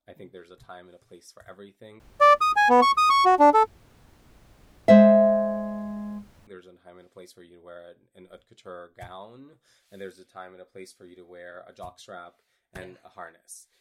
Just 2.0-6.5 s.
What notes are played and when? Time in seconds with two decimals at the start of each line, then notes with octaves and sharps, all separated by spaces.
2.21 D5
2.41 D#6
2.56 G#5
2.69 B3
2.82 C#6
2.98 D#6
3.10 C#6
3.25 F#4
3.40 D4
3.54 A4
4.88 G#3 C5 E5